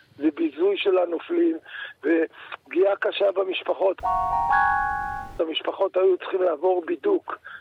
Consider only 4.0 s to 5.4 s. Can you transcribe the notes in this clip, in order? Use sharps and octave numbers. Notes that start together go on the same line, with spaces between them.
F5 F#5 A#5 C#6
G5 A#5
G5 G#5 C#6 F6 F#6 G#6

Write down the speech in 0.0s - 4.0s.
זה ביזוי של הנופלים ופגיעה קשה במשפחות.